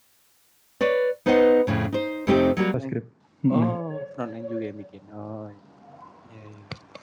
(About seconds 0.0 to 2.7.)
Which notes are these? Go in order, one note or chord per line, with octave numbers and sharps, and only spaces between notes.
B4 C#5 D5
B3 D#4 B4 C5 D#5 F#5
F2 A2 C#3
D#4 C5
F2 C3 A3 C4 D#4 G4
F#3 G3 A#3 F#4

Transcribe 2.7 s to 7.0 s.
JavaScript. Hmm. Oh, front end juga yang bikin. Oh. Iya, iya.